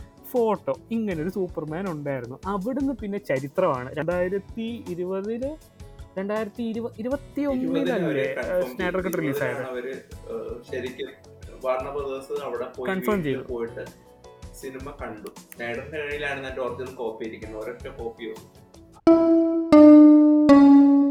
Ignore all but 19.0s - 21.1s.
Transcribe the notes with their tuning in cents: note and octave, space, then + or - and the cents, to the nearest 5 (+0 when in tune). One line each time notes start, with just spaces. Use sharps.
E4 +0
D4 +40
C#4 +20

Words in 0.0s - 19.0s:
ഫോട്ടോ ഇങ്ങനെ ഒരു സൂപ്പർമാൻ ഉണ്ടായിരുന്നു. അവിടുന്ന് പിന്നെ ചരിത്രമാണ്. രണ്ടായിരത്തി ഇരുപതിൽ രണ്ടായിരത്തി ഇരുപ ഇരുപത്തി ഒന്നിലല്ലേ സ്നൈഡർ കട്ട് റിലീസായത് ശരിക്കും വാർണർ ബ്രദേഴ്സ് അവിടെ പോയി പോയിട്ട് സിനിമ കണ്ടു. സ്നൈഡറിന്റെ കയ്യിലാണ് എന്റെ ഒറിജിനൽ കോപ്പി ഇരിക്കുന്നത്. ഒരൊറ്റ കോപ്പിയോ